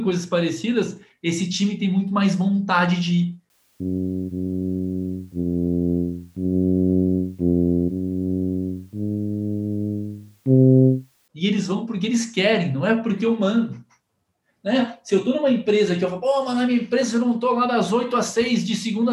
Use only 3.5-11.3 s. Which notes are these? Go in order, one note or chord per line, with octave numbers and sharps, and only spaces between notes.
F#2
F#2
F2
F#2
F2
F#2
G#2
C3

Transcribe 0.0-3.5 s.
coisas parecidas, esse time tem muito mais vontade de ir.